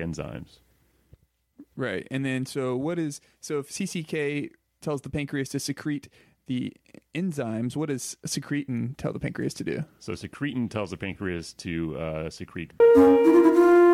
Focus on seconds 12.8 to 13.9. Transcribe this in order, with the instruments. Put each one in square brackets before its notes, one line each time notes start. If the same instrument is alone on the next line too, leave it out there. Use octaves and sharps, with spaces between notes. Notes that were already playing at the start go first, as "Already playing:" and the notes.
Already playing: [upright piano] A#4
[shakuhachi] C#4
E4
F4
E4
F4